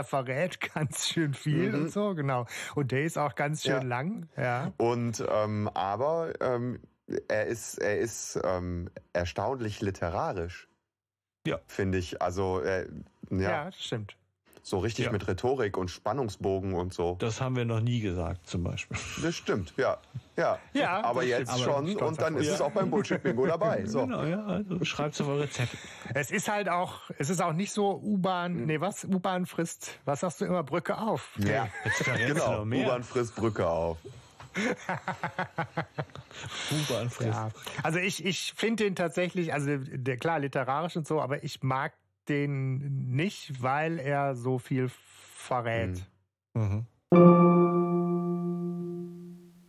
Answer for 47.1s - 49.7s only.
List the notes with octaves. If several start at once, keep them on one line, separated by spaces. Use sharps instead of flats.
F3 F4 D6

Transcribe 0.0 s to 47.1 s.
verrät ganz schön viel und so, genau. Und der ist auch ganz schön Ja. lang, ja. Und ähm, aber ähm, er ist, er ist ähm, erstaunlich literarisch. Ja. Finde ich. Also äh, ja, Ja, stimmt. So richtig Ja. mit Rhetorik und Spannungsbogen und so. Das haben wir noch nie gesagt, zum Beispiel. Das stimmt, ja. Ja, Ja, aber jetzt. Aber schon und dann ist uns. es auch beim Bullshit-Bingo dabei. So. Genau, ja. Also schreibt auf eure Zettel. Es ist halt auch, es ist auch nicht so U-Bahn, nee, was? U-Bahn frisst, was sagst du immer, Brücke auf. Ja, genau. noch mehr. U-Bahn frisst Brücke auf. U-Bahn frisst. Ja. Also ich, ich finde den tatsächlich, also der klar literarisch und so, aber ich mag den nicht, weil er so viel verrät. Mhm.